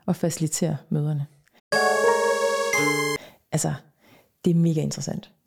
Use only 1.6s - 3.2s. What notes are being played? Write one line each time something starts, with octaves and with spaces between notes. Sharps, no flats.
G#3 A3 C#5 D5 F#5 G#6
A#4 A#5
D3 G#4 C6 C7